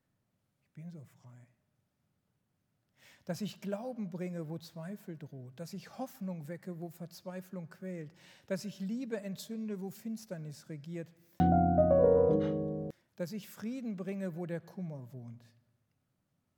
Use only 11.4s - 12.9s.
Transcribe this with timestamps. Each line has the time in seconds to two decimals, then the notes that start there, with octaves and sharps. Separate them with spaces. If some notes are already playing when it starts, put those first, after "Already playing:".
Already playing: F2 C#3 F3 B3 D#4 F#5
11.52 F5
11.78 D#5
11.91 C#5
11.98 B4
12.04 A#4
12.16 B4
12.29 D#3 G#3 D#4 C#5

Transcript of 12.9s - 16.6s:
dass ich Frieden bringe, wo der Kummer wohnt.